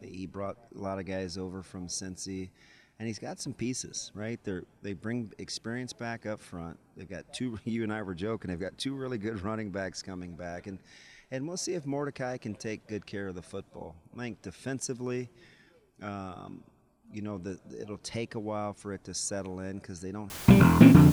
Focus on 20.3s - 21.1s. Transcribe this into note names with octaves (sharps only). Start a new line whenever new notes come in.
B1 G3
E1
A#2 E3 C4 C#4
F1 F2 D3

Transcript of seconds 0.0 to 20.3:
He brought a lot of guys over from Cincy, and he's got some pieces. Right, they they bring experience back up front. They've got two. You and I were joking. They've got two really good running backs coming back, and and we'll see if Mordecai can take good care of the football. I think defensively, um, you know, the, it'll take a while for it to settle in because they don't